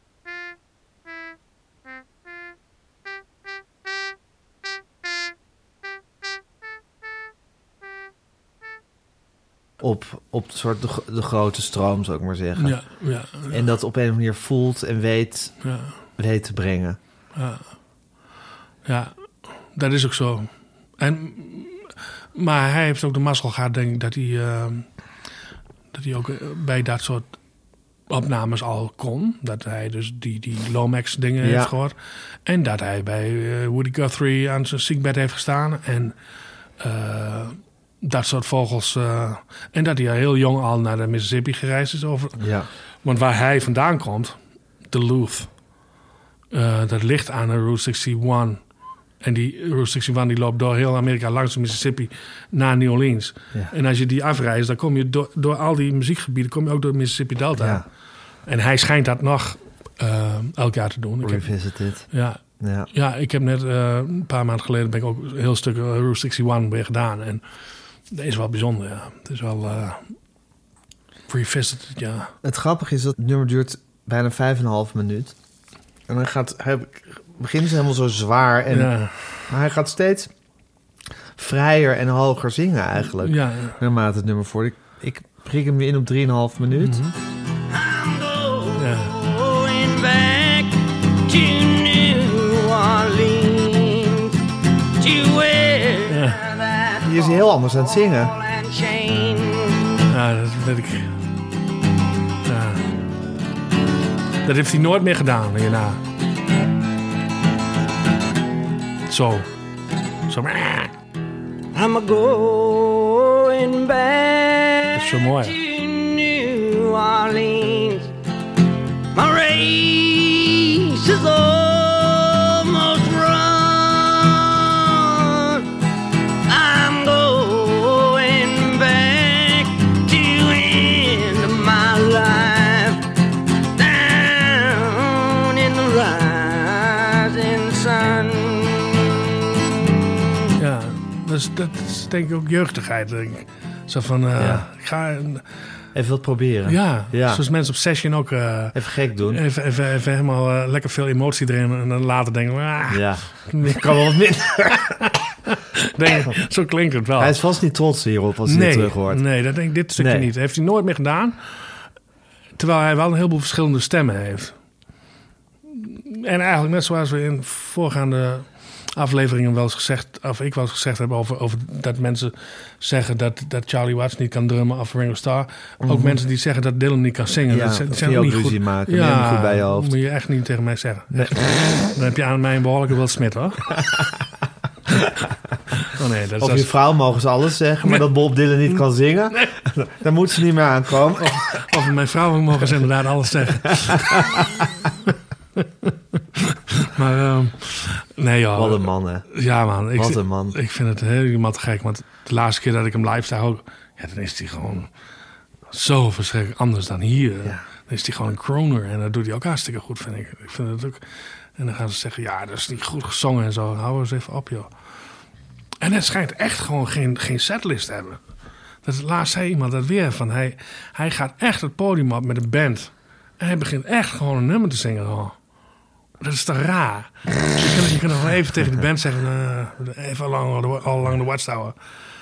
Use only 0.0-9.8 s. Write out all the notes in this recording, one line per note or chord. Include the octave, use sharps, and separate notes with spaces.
F4
E4
C4
F4
G4
G4
G4
G4
F4
G4
G4
A4
A4
G4
A4